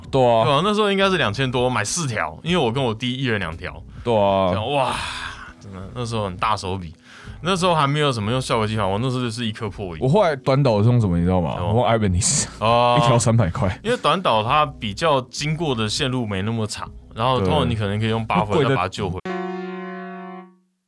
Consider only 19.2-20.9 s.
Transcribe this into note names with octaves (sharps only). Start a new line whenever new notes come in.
F#3 F4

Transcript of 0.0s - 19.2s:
对对啊，那时候应该是两千多，买四条，因为我跟我弟一人两条。对啊，哇，真的那时候很大手笔，那时候还没有什么用效果器嘛，我那时候就是一颗破音我后来短导是用什么，你知道吗？我用 Ibanez，啊一条三百块。因为短导它比较经过的线路没那么长，然后对通常你可能可以用八分再把它救回来。